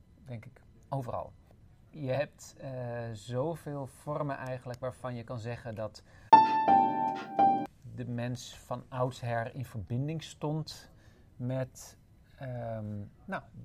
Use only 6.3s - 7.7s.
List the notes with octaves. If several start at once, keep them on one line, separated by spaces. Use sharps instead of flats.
A5
G5
G5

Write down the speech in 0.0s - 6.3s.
denk ik, overal. Je hebt uh, zoveel vormen eigenlijk waarvan je kan zeggen dat